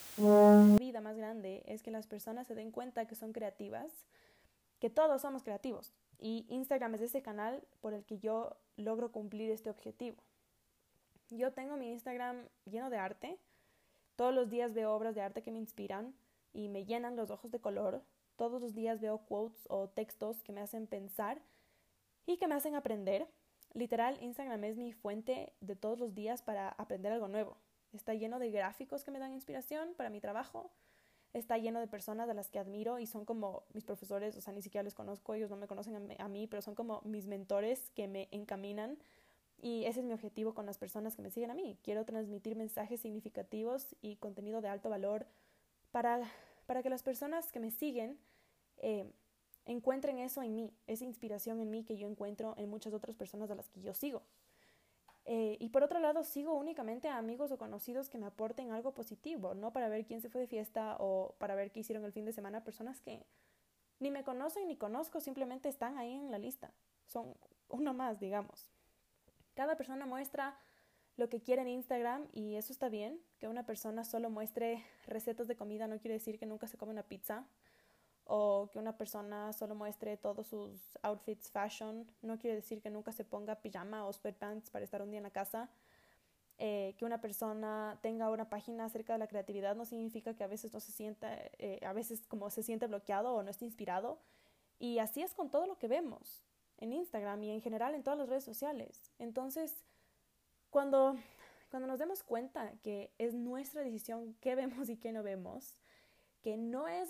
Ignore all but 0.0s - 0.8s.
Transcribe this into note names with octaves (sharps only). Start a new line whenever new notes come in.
G#3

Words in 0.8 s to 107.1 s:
vida más grande es que las personas se den cuenta que son creativas, que todos somos creativos, y Instagram es ese canal por el que yo logro cumplir este objetivo. Yo tengo mi Instagram lleno de arte, todos los días veo obras de arte que me inspiran y me llenan los ojos de color, todos los días veo quotes o textos que me hacen pensar y que me hacen aprender. Literal, Instagram es mi fuente de todos los días para aprender algo nuevo. Está lleno de gráficos que me dan inspiración para mi trabajo. Está lleno de personas a las que admiro y son como mis profesores, o sea, ni siquiera les conozco, ellos no me conocen a mí, pero son como mis mentores que me encaminan. Y ese es mi objetivo con las personas que me siguen a mí. Quiero transmitir mensajes significativos y contenido de alto valor para, para que las personas que me siguen eh, encuentren eso en mí, esa inspiración en mí que yo encuentro en muchas otras personas a las que yo sigo. Eh, y por otro lado, sigo únicamente a amigos o conocidos que me aporten algo positivo, no para ver quién se fue de fiesta o para ver qué hicieron el fin de semana, personas que ni me conocen ni conozco, simplemente están ahí en la lista. Son uno más, digamos. Cada persona muestra lo que quiere en Instagram y eso está bien. Que una persona solo muestre recetas de comida no quiere decir que nunca se come una pizza. O que una persona solo muestre todos sus outfits fashion no quiere decir que nunca se ponga pijama o sweatpants para estar un día en la casa. Eh, que una persona tenga una página acerca de la creatividad no significa que a veces no se sienta, eh, a veces como se siente bloqueado o no esté inspirado. Y así es con todo lo que vemos en Instagram y en general en todas las redes sociales. Entonces, cuando, cuando nos demos cuenta que es nuestra decisión qué vemos y qué no vemos, que no es